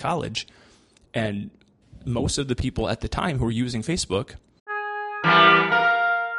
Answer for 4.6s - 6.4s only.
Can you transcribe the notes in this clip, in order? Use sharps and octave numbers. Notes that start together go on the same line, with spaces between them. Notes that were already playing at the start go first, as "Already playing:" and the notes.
G#4
E3 G3 B3 A#4
A#4 F5